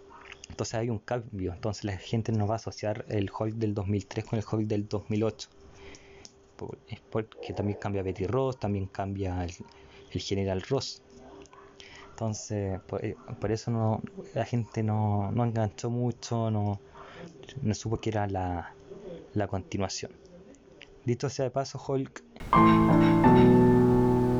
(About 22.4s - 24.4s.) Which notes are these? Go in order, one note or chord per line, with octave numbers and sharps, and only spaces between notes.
A2 E3 A3 C6
A2 E3 A3 D4
E2 B2 F#3 A3 A5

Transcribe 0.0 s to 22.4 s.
Entonces hay un cambio. Entonces la gente no va a asociar el Hulk del 2003 con el Hulk del 2008. Porque también cambia Betty Ross, también cambia el General Ross. Entonces, eh, por, eso no, la gente no, no, enganchó mucho, no, no supo que era la, la continuación. Dicho sea de paso, Hulk